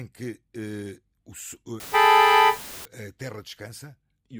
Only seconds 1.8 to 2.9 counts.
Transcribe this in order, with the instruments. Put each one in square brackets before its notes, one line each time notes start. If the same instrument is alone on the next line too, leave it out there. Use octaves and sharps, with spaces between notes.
[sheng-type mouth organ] G#4 A4 G5 A5 B5